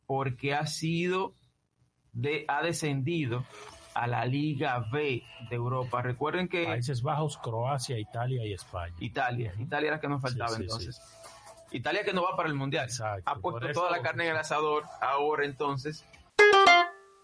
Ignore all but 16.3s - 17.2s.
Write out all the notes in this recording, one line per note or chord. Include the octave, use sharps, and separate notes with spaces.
G#4
G4
F4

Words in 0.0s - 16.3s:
porque ha sido de, ha descendido a la Liga B de Europa. Recuerden que... Países Bajos, Croacia, Italia y España. Italia, Italia era que nos faltaba entonces. Italia que no va para el Mundial. ha puesto toda la carne en el asador ahora entonces